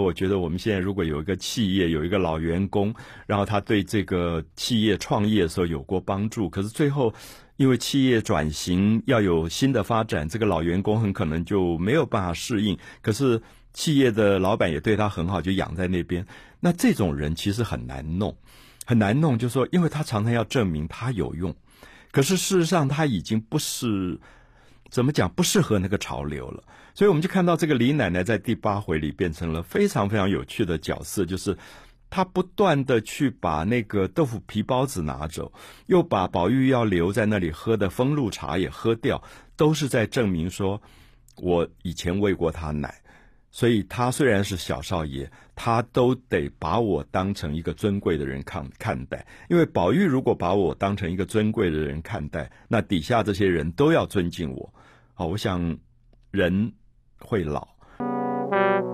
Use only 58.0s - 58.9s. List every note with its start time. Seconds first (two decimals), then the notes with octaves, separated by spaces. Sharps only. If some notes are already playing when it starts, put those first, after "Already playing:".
Already playing: C#3 G3 B3
58.49 B2 F#3 G3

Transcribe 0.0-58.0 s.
我觉得我们现在如果有一个企业有一个老员工，然后他对这个企业创业的时候有过帮助，可是最后因为企业转型要有新的发展，这个老员工很可能就没有办法适应。可是企业的老板也对他很好，就养在那边。那这种人其实很难弄，很难弄，就说因为他常常要证明他有用，可是事实上他已经不是。怎么讲不适合那个潮流了，所以我们就看到这个李奶奶在第八回里变成了非常非常有趣的角色，就是她不断的去把那个豆腐皮包子拿走，又把宝玉要留在那里喝的风露茶也喝掉，都是在证明说，我以前喂过他奶。所以他虽然是小少爷，他都得把我当成一个尊贵的人看看待。因为宝玉如果把我当成一个尊贵的人看待，那底下这些人都要尊敬我。好，我想人会老，